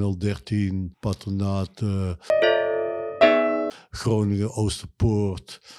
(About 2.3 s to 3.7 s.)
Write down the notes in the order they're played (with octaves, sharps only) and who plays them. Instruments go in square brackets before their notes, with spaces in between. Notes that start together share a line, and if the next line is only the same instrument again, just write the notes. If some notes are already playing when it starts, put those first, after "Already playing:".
Already playing: [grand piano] D5 D#5
[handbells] F4 A4 C#5 E5
[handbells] B3 D#4 G#4 B4 D5 [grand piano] E5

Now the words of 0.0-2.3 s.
013, Patronaat, eh,